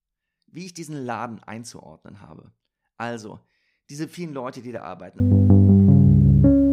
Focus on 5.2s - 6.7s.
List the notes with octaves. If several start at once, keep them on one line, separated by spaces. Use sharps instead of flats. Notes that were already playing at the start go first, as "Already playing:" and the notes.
Already playing: G2 B3
G2
G2
G3
C#3
C#2
C#2
C#4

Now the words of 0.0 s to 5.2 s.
wie ich diesen Laden einzuordnen habe. Also, diese vielen Leute, die da arbeiten.